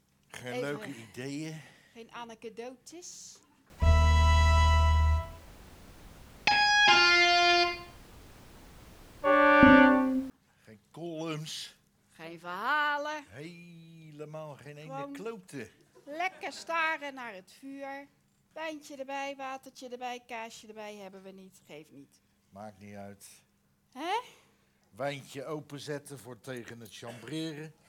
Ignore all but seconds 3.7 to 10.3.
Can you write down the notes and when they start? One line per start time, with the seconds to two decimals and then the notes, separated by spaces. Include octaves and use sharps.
3.82 D#1 D#2 E5 B5
6.48 G#5
6.89 F4
9.24 D4 G4 C#5
9.63 C4